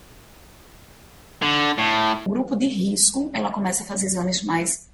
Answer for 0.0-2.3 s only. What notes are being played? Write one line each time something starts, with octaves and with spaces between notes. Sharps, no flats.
D3
A2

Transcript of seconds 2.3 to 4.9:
grupo de risco, ela começa a fazer exames mais